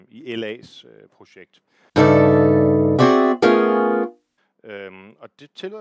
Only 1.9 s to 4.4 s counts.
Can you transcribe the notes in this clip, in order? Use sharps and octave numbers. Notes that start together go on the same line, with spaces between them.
G2 C#3 D#4 A4 D5 E5
C4 F#4 G#4 D5 E5
A3 B3 C#4 F4 G#4 A#4